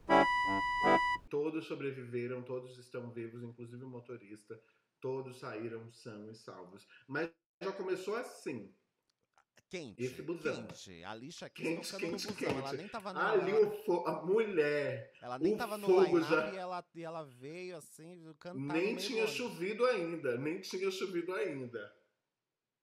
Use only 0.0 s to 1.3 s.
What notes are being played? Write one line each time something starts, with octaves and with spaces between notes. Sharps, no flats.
D3 G3 C#4 E4 B5
G2
D3 G3 B3 E4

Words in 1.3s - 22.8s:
Todos sobreviveram, todos estão vivos, inclusive o motorista. Todos saíram sãos e salvos. Mas já começou assim. Quente, Esse busão. quente. A lixa aqui Quente, tocando no quente, busão. Ela quente. nem tava no Ali o fo... a mulher Ela nem tava no line-up já- e, ela, e ela veio assim, cantar no nem tinha ônibus. chovido ainda, nem tinha chovido ainda.